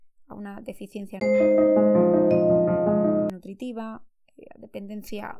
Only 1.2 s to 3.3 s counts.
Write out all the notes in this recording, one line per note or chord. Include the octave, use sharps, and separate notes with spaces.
G#3 C5
D#4
D#4
G#3
F3
D#4
F3 D#5
F3
F3
G#3
D#4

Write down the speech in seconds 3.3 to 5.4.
nutritiva, eh, a dependencia